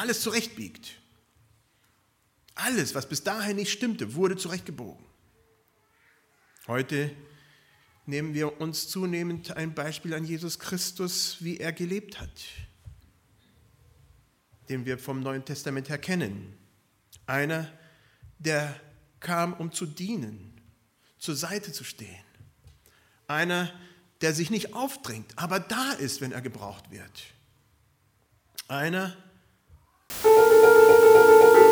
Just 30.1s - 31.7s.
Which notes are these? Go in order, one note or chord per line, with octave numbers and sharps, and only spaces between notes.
A4
A#4
A4
A#4
A4
A#4
A4
A#4
A4
A#4
G4 A4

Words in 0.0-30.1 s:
alles zurechtbiegt. Alles, was bis dahin nicht stimmte, wurde zurechtgebogen. Heute nehmen wir uns zunehmend ein Beispiel an Jesus Christus, wie er gelebt hat, den wir vom Neuen Testament her kennen. Einer, der kam, um zu dienen, zur Seite zu stehen. Einer, der sich nicht aufdrängt, aber da ist, wenn er gebraucht wird. Einer,